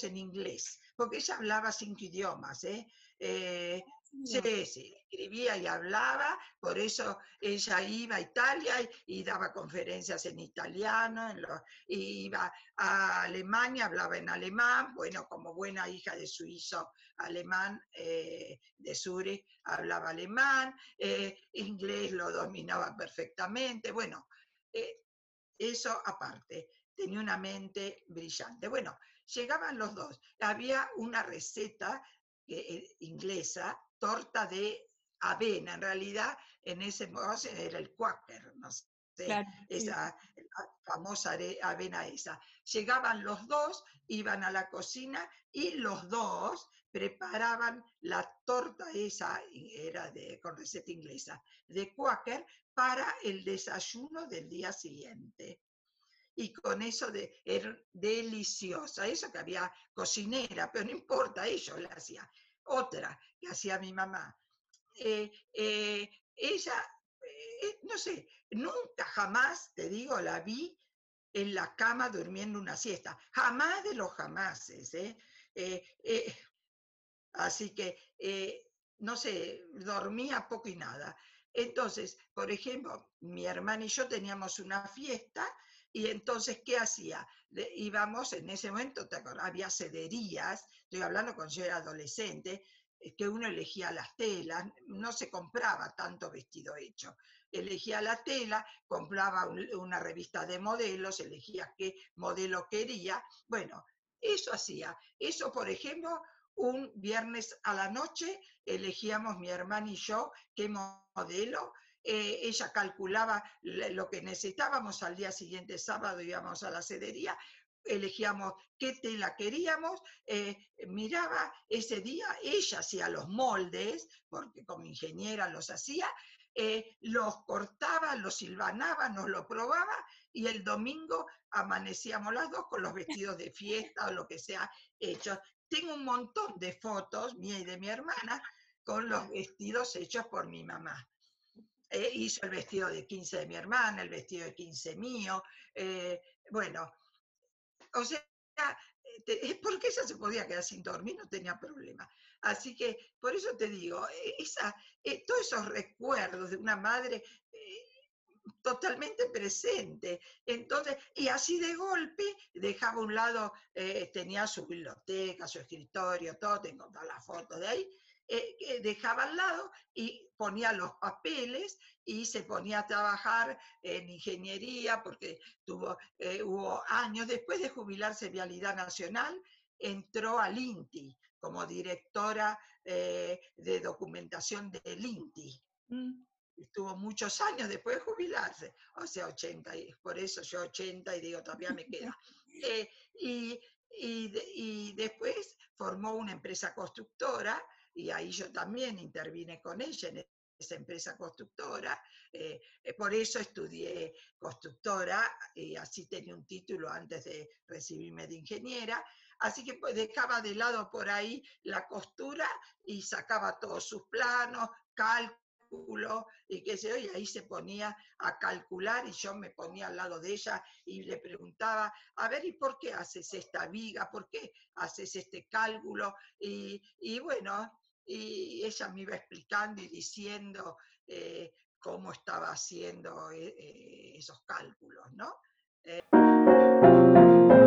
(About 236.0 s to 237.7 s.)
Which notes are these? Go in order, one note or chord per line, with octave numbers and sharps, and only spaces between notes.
A#3 D#4 F#4
A#3 C#4 F#4 C5
C3 F#3 C4 F4
F3 A#3 F4
A#2 G#3 C4 F4 C5